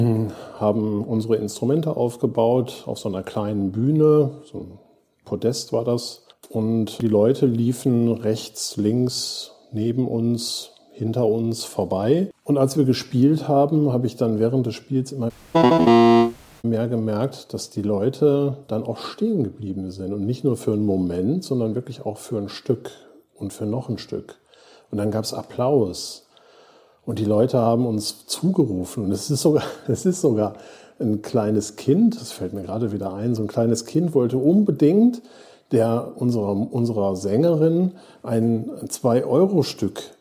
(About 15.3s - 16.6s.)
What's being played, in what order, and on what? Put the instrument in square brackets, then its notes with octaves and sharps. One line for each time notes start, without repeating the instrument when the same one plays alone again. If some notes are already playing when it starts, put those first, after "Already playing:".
[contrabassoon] E3
B2
E3
E2
A#2